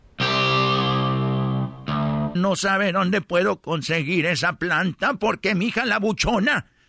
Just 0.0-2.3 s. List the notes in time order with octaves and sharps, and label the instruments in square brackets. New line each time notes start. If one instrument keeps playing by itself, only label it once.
[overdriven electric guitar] C2 G4
D2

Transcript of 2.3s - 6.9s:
No sabe dónde puedo conseguir esa planta porque mi hija la buchona